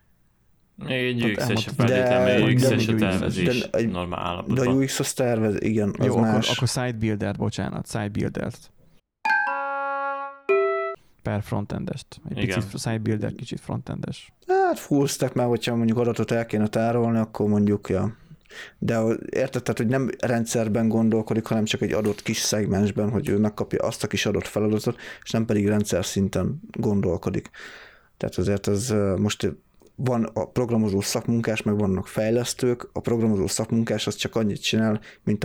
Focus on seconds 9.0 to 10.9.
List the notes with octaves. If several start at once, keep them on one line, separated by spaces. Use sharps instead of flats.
G#5 A5 G6
C#4 B5
G4 E5